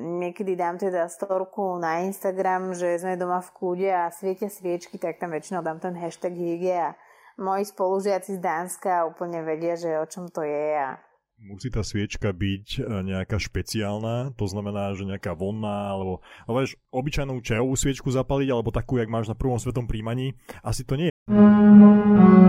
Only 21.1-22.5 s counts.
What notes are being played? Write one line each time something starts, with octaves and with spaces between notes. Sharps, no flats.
G#3
G#3
F#3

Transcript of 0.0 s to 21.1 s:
niekedy dám teda storku na Instagram, že sme doma v kľude a svietia sviečky, tak tam väčšinou dám ten hashtag hygie a moji spolužiaci z Dánska úplne vedia, že o čom to je a Musí tá sviečka byť e, nejaká špeciálna, to znamená, že nejaká vonná, alebo, alebo vieš, obyčajnú čajovú sviečku zapaliť, alebo takú, jak máš na prvom svetom príjmaní, asi to nie